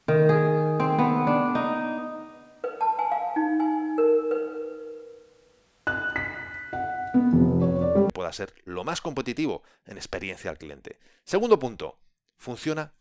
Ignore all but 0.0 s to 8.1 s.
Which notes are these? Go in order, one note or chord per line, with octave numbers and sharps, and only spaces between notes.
D#3
G#4
C4
B3
D4
D#4
B4
A5
G#5
F5
D#4
G#5
A#4
B4
F#6
B6
F#5
B3
F1
C#5
D5
G3